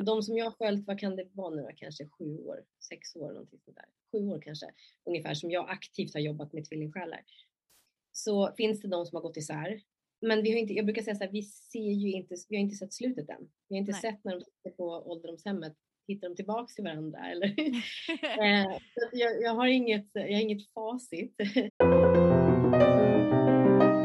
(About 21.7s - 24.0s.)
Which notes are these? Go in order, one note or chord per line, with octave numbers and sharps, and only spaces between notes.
F2 B4
C5
F2
B4
F3 C5
C3
B2
B2
D#5
C4 D5
G#3
D#4
C3
C4
G3
D#4 D#5